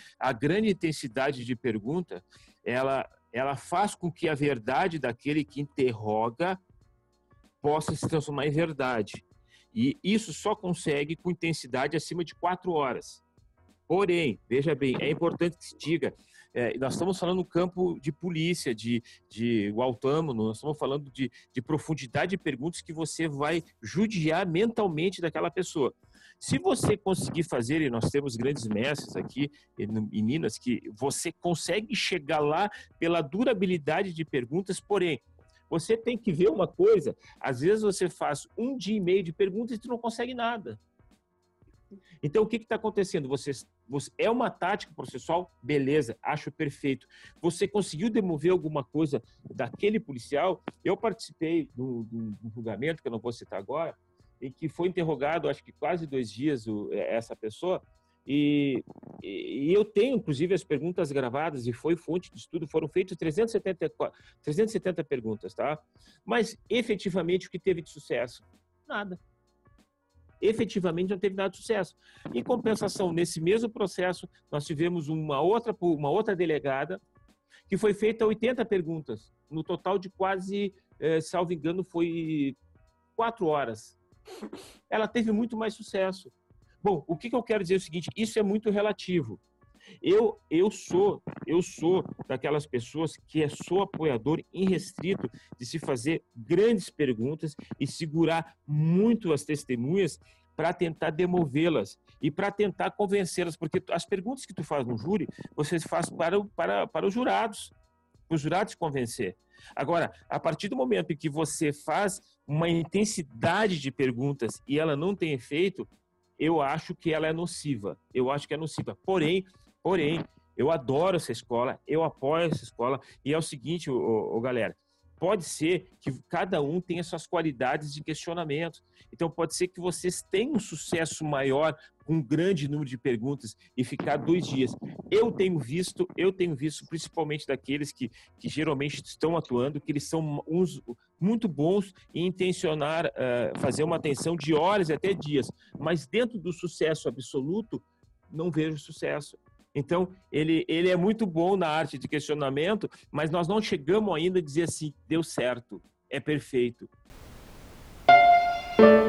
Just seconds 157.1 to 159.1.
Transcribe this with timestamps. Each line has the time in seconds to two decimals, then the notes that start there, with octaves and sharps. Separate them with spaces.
158.09 F5
158.79 A3 D5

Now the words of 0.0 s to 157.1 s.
a grande intensidade de pergunta, ela, ela faz com que a verdade daquele que interroga possa se transformar em verdade. E isso só consegue com intensidade acima de quatro horas. Porém, veja bem, é importante que se diga, é, nós estamos falando no campo de polícia, de, de autônomo, nós estamos falando de, de profundidade de perguntas que você vai judiar mentalmente daquela pessoa. Se você conseguir fazer, e nós temos grandes mestres aqui em Minas, que você consegue chegar lá pela durabilidade de perguntas, porém, você tem que ver uma coisa, às vezes você faz um dia e meio de perguntas e tu não consegue nada. Então, o que está acontecendo? Você, você, é uma tática processual? Beleza, acho perfeito. Você conseguiu demover alguma coisa daquele policial? Eu participei do, julgamento, que eu não vou citar agora, em que foi interrogado, acho que quase dois dias, o, é, essa pessoa, e, e, eu tenho, inclusive, as perguntas gravadas, e foi fonte de estudo, foram feitas 370, 370 perguntas, tá? Mas, efetivamente, o que teve de sucesso? Nada efetivamente não teve nada de sucesso. Em compensação, nesse mesmo processo, nós tivemos uma outra, uma outra delegada que foi feita 80 perguntas, no total de quase, eh, salvo engano, foi quatro horas. Ela teve muito mais sucesso. Bom, o que eu quero dizer é o seguinte: isso é muito relativo. Eu, eu sou eu sou daquelas pessoas que é sou apoiador irrestrito de se fazer grandes perguntas e segurar muito as testemunhas para tentar demovê-las e para tentar convencê-las, porque as perguntas que tu faz no júri, você faz para, para, para os jurados, para os jurados convencer. Agora, a partir do momento em que você faz uma intensidade de perguntas e ela não tem efeito, eu acho que ela é nociva. Eu acho que é nociva. Porém, Porém, eu adoro essa escola, eu apoio essa escola, e é o seguinte, ô, ô, galera, pode ser que cada um tenha suas qualidades de questionamento. Então, pode ser que vocês tenham um sucesso maior com um grande número de perguntas e ficar dois dias. Eu tenho visto, eu tenho visto, principalmente daqueles que, que geralmente estão atuando, que eles são uns muito bons em intencionar uh, fazer uma atenção de horas e até dias, mas dentro do sucesso absoluto, não vejo sucesso. Então, ele, ele é muito bom na arte de questionamento, mas nós não chegamos ainda a dizer assim, deu certo, é perfeito.